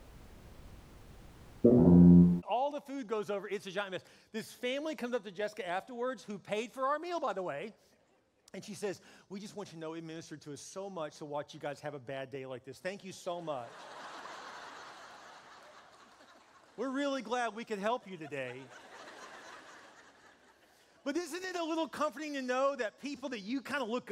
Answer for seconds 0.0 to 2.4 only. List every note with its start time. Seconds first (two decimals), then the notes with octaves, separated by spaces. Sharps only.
1.64 A#2
1.71 B2
1.78 E2
1.85 F2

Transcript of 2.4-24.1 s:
All the food goes over. It's a giant mess. This family comes up to Jessica afterwards, who paid for our meal, by the way. And she says, We just want you to know it ministered to us so much to watch you guys have a bad day like this. Thank you so much. We're really glad we could help you today. But isn't it a little comforting to know that people that you kind of look